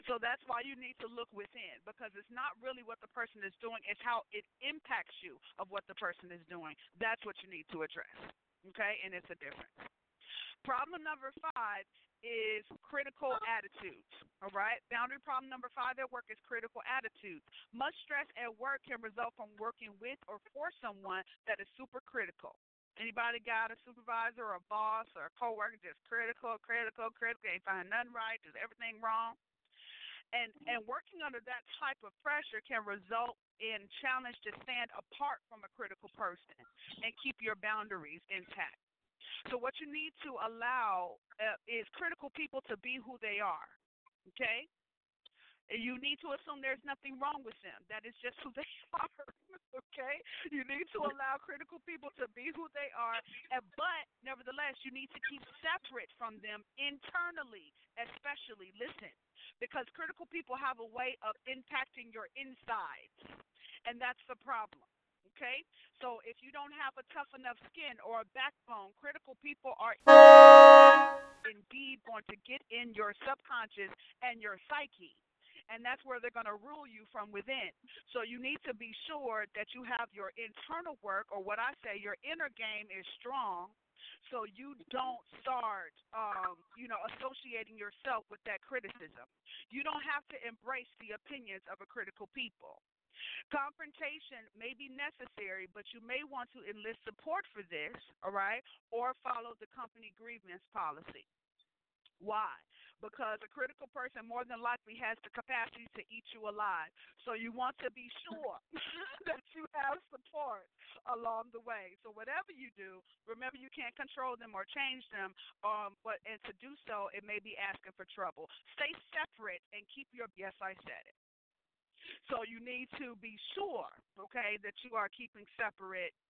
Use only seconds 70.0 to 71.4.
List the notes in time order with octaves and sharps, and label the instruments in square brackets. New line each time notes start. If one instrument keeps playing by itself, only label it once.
[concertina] C#4 D#4 C#5 D#5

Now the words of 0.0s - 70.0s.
So that's why you need to look within because it's not really what the person is doing, it's how it impacts you of what the person is doing. That's what you need to address. Okay? And it's a difference. Problem number five is critical attitudes. All right? Boundary problem number five at work is critical attitudes. Much stress at work can result from working with or for someone that is super critical. Anybody got a supervisor or a boss or a coworker just critical, critical, critical, ain't find nothing right, does everything wrong? And and working under that type of pressure can result in challenge to stand apart from a critical person and keep your boundaries intact. So what you need to allow uh, is critical people to be who they are. Okay? You need to assume there's nothing wrong with them. That is just who they are. okay? You need to allow critical people to be who they are, but nevertheless, you need to keep separate from them internally, especially. Listen, because critical people have a way of impacting your insides, and that's the problem. Okay? So if you don't have a tough enough skin or a backbone, critical people are